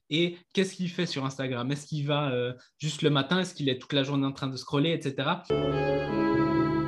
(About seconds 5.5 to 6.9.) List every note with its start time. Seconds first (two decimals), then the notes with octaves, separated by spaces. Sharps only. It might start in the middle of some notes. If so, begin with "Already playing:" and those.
Already playing: D2 D3 C#4 A4
5.61 C#4
5.73 G#4
5.86 C#4
6.09 G#3 E4
6.33 D2
6.57 D2